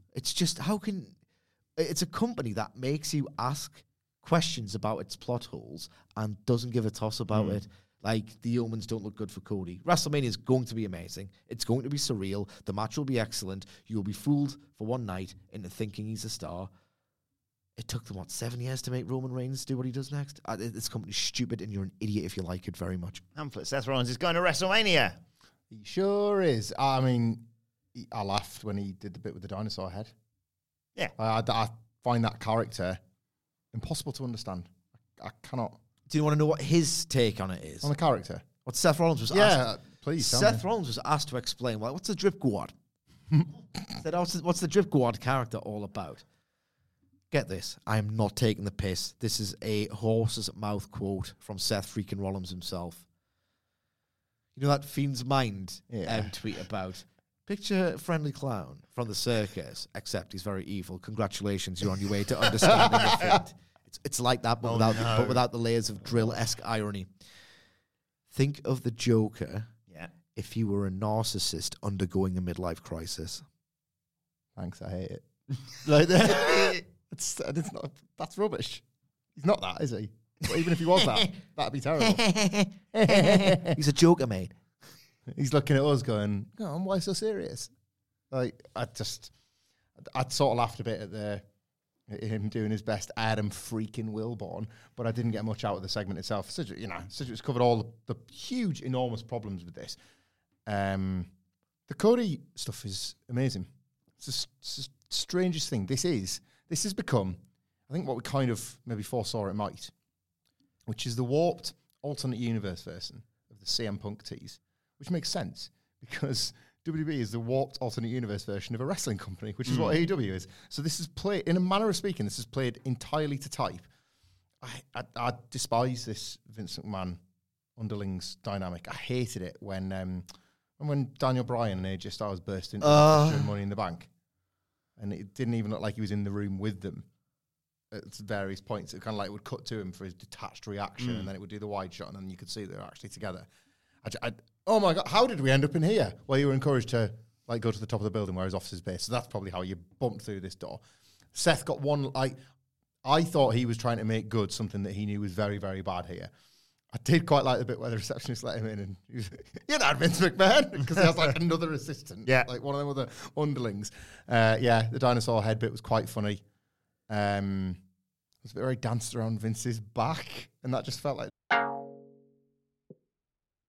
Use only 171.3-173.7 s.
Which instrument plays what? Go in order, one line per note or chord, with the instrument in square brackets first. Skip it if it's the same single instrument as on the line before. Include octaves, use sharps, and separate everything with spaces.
[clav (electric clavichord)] C#3 A#3 F5 F#5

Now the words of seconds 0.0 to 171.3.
It's just how can it's a company that makes you ask questions about its plot holes and doesn't give a toss about hmm. it. Like the omens don't look good for Cody. WrestleMania is going to be amazing. It's going to be surreal. The match will be excellent. You'll be fooled for one night into thinking he's a star. It took them what seven years to make Roman Reigns do what he does next. Uh, this company's stupid, and you're an idiot if you like it very much. Pamphlet Seth Rollins is going to WrestleMania. He sure is. I mean, he- I laughed when he did the bit with the dinosaur head. Yeah. I, I, I find that character impossible to understand. I, I cannot. Do you want to know what his take on it is? On the character? What Seth Rollins was Yeah, asked. please Seth me. Rollins was asked to explain, well, what's the drip guard? Said, "Oh, what's the, what's the drip guard character all about? Get this, I am not taking the piss. This is a horse's mouth quote from Seth freaking Rollins himself. You know that Fiend's Mind Yeah. um, tweet about picture a friendly clown from the circus, except he's very evil. Congratulations, you're on your way to understanding the Fiend. It's, it's like that, but, without, but without the layers of drill esque irony. Think of the Joker Yeah. if he were a narcissist undergoing a midlife crisis. Thanks, I hate it. like that. It's, it's not, that's rubbish. He's not that, is he? But even if he was that, that'd be terrible. He's a Joker, mate. He's looking at us going, "Go on, why so serious?" Like I just, I'd sort of laughed a bit at the at him doing his best Adam freaking Wilborn, but I didn't get much out of the segment itself. Cedric, you know, Cedric's covered all the, the huge, enormous problems with this. Um, the Cody stuff is amazing. It's the, s- it's the strangest thing. This is this has become, I think, what we kind of maybe foresaw it might, which is the warped alternate universe version of the CM Punk tease, which makes sense because WWE is the warped alternate universe version of a wrestling company, which is what AEW is. So this is played, in a manner of speaking, this is played entirely to type. I, I, I despise this Vince McMahon underlings dynamic. I hated it when um, when, when Daniel Bryan and AJ Styles burst into during Money in the Bank, and it didn't even look like he was in the room with them at various points. It kind of like would cut to him for his detached reaction, and mm. then it would do the wide shot, and then you could see they were actually together. I, I- oh my god, how did we end up in here? Well, you were encouraged to like go to the top of the building where his office is based, so that's probably how you bumped through this door. Seth got one like I thought he was trying to make good something that he knew was very very bad here. I did quite like the bit where the receptionist let him in and he was, you're not Vince McMahon because he has like another assistant, Yeah. like one of them other underlings. Uh, yeah, the dinosaur head bit was quite funny. Um, it was a bit where he danced around Vince's back, and that just felt like